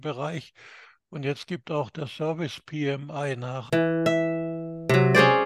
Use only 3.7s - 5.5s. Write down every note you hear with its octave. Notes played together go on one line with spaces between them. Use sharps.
E3
E5
C3 F#3
C#4 G#4 C5 D5